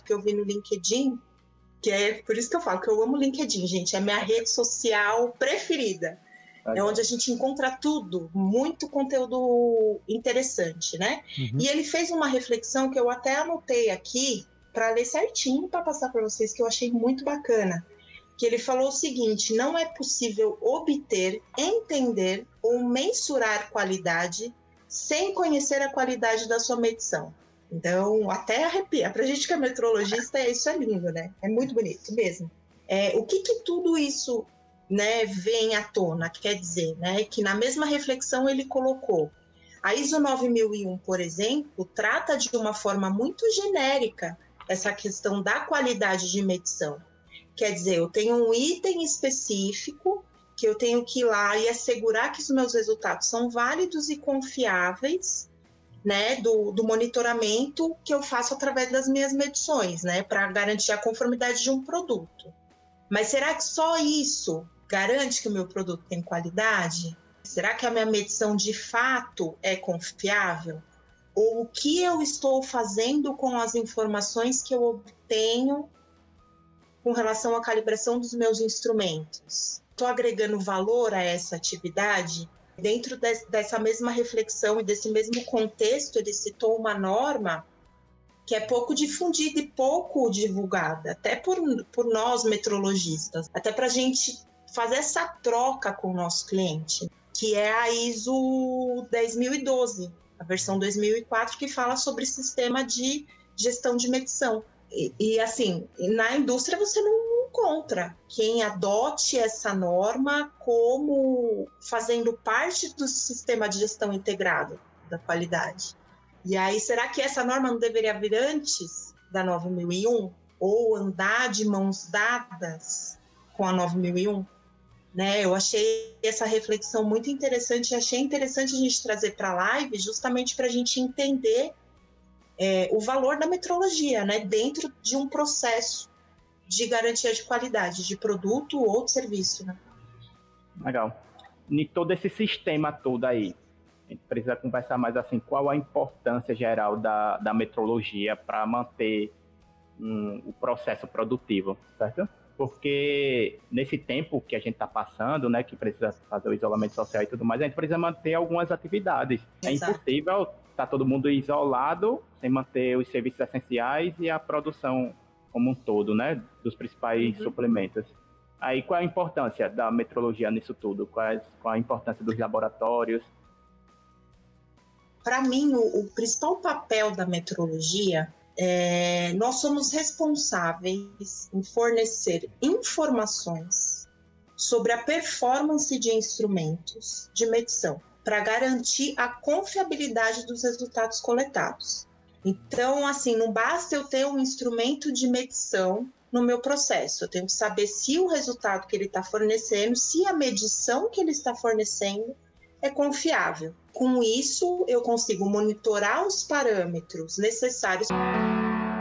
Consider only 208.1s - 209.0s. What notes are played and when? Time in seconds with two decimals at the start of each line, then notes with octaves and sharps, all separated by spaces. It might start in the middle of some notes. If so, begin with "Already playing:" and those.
Already playing: D2 F#3 B3
208.34 A3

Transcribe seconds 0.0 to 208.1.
que eu vi no LinkedIn, que é por isso que eu falo que eu amo o LinkedIn, gente, é minha rede social preferida. É onde a gente encontra tudo, muito conteúdo interessante, né? Uhum. E ele fez uma reflexão que eu até anotei aqui, para ler certinho para passar para vocês que eu achei muito bacana. Que ele falou o seguinte: não é possível obter, entender ou mensurar qualidade sem conhecer a qualidade da sua medição. Então, até arrepia. Para gente que é metrologista, isso é lindo, né? É muito bonito mesmo. É, o que, que tudo isso né, vem à tona? Quer dizer, né, que na mesma reflexão ele colocou a ISO 9001, por exemplo, trata de uma forma muito genérica essa questão da qualidade de medição. Quer dizer, eu tenho um item específico que eu tenho que ir lá e assegurar que os meus resultados são válidos e confiáveis, né, do, do monitoramento que eu faço através das minhas medições, né, para garantir a conformidade de um produto. Mas será que só isso garante que o meu produto tem qualidade? Será que a minha medição de fato é confiável? Ou o que eu estou fazendo com as informações que eu obtenho com relação à calibração dos meus instrumentos? Estou agregando valor a essa atividade? Dentro de, dessa mesma reflexão e desse mesmo contexto, ele citou uma norma que é pouco difundida e pouco divulgada, até por, por nós metrologistas, até para a gente fazer essa troca com o nosso cliente que é a ISO 10012, a versão 2004, que fala sobre sistema de gestão de medição. E, e, assim, na indústria você não encontra quem adote essa norma como fazendo parte do sistema de gestão integrado da qualidade. E aí, será que essa norma não deveria vir antes da 9001? Ou andar de mãos dadas com a 9001? Né, eu achei essa reflexão muito interessante, achei interessante a gente trazer para a live justamente para a gente entender é, o valor da metrologia, né, dentro de um processo de garantia de qualidade de produto ou de serviço. Né? Legal. E todo esse sistema todo aí, a gente precisa conversar mais assim, qual a importância geral da, da metrologia para manter um, o processo produtivo, certo? Porque nesse tempo que a gente está passando, né, que precisa fazer o isolamento social e tudo mais, a gente precisa manter algumas atividades. É Exato. É impossível estar tá todo mundo isolado, sem manter os serviços essenciais e a produção como um todo, né, dos principais uhum. suplementos. Aí, qual é a importância da metrologia nisso tudo? Qual é, qual é a importância dos laboratórios? Para mim, o, o principal papel da metrologia é, nós somos responsáveis em fornecer informações sobre a performance de instrumentos de medição para garantir a confiabilidade dos resultados coletados. Então, assim, não basta eu ter um instrumento de medição no meu processo, eu tenho que saber se o resultado que ele está fornecendo, se a medição que ele está fornecendo é confiável. Com isso, eu consigo monitorar os parâmetros necessários